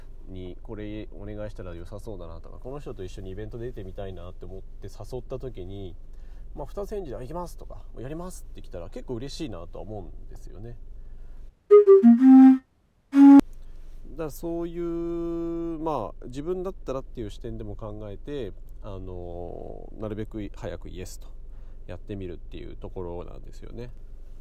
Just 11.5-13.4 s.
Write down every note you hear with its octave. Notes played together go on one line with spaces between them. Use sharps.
G#4
G4
A#3
C4
C#4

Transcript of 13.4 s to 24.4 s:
だからそういうまあ自分だったらっていう視点でも考えてあのなるべく早くイエスとやってみるっていうところなんですよね。